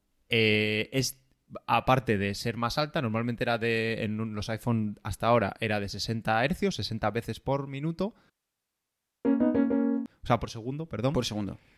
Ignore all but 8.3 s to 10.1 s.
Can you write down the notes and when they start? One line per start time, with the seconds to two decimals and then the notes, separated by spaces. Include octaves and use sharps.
9.25 A#3 C#4
9.40 B3 D#4
9.55 A#3 C#4
9.70 A#3 C#4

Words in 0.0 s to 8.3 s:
eh, es aparte de ser más alta, normalmente era de en los iPhone hasta ahora era de 60 hercios, 60 veces por minuto,